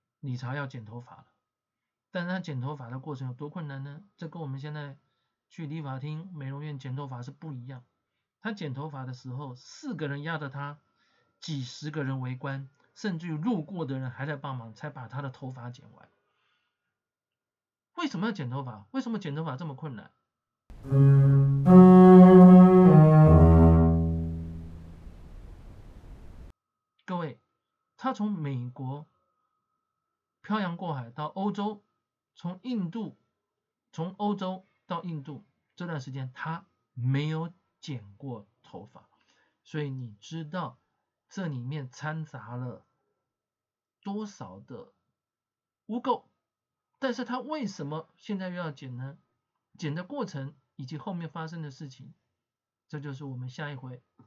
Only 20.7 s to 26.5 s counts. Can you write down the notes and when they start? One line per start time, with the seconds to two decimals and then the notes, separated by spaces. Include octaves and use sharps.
20.86 C#3
21.66 F#3
22.46 F#3
22.86 D#3
23.26 E2